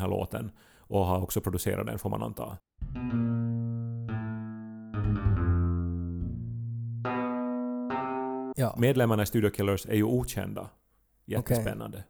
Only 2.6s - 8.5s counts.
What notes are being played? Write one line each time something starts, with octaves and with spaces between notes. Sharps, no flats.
C3
B2
A#2
A2
G#2
G#2
G2
F#2
F2
A#2
B2
C3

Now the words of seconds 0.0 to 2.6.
här låten och har också producerat den får man anta.